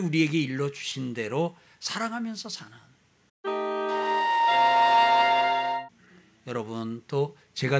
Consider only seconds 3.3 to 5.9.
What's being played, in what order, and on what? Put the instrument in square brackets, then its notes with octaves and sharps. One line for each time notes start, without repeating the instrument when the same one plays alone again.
[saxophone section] A3 D#4 G4
[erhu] A#5
[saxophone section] C3 F5